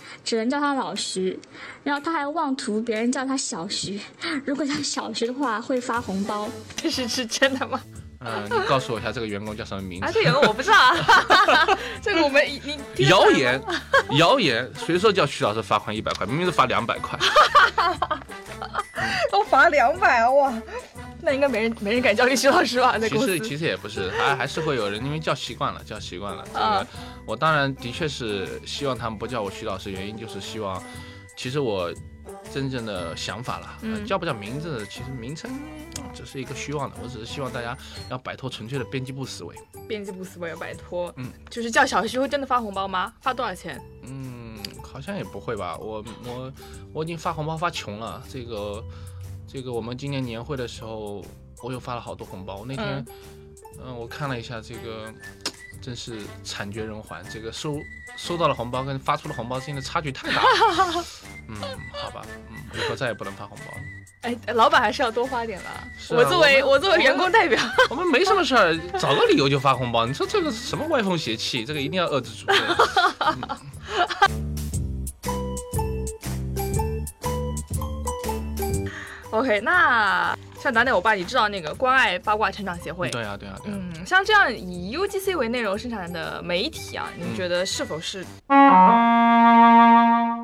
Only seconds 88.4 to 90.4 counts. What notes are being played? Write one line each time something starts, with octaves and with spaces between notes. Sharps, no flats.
C#4
F#3
A#3